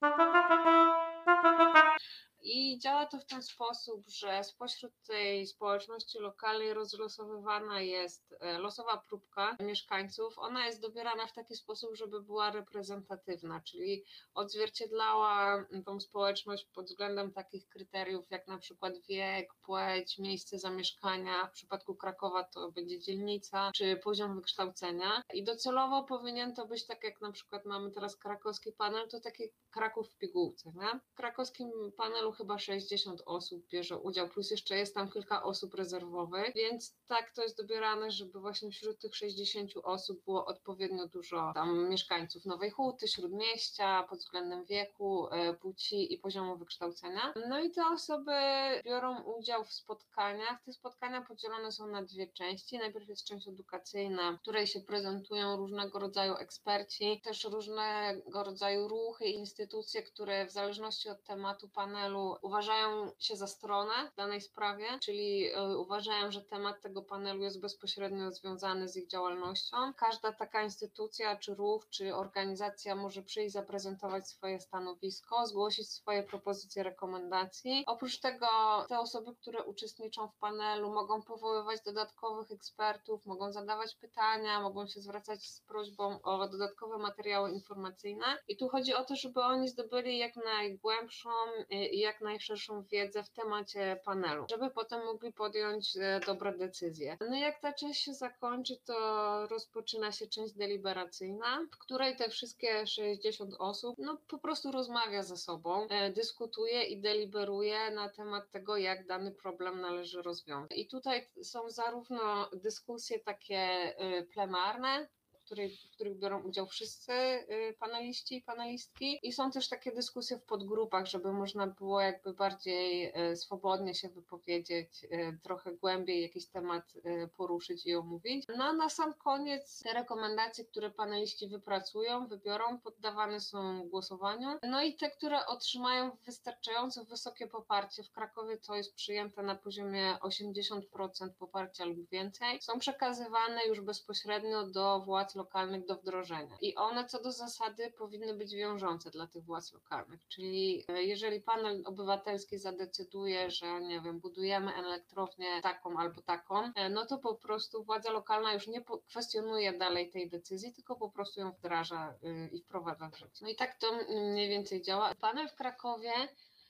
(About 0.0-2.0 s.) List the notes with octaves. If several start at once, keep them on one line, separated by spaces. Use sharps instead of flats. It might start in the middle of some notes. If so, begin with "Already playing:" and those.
D4
E4
F4
E4
E4
F4
E4
E4
D#4